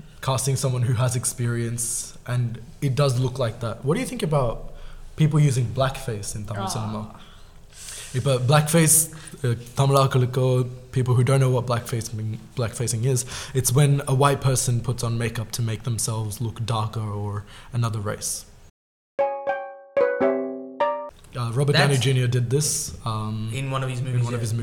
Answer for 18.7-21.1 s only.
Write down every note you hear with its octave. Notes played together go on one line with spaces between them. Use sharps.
C#5 G#5
C#5 G5
B4 C#5
C4 G4 C#5 E5
D5 A#5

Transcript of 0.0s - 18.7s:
casting someone who has experience and it does look like that, what do you think about people using blackface in Tamil Ah. cinema? If a blackface, uh, Tamilakaliko, people who don't know what blackfacing, blackfacing is, it's when a white person puts on makeup to make themselves look darker or another race.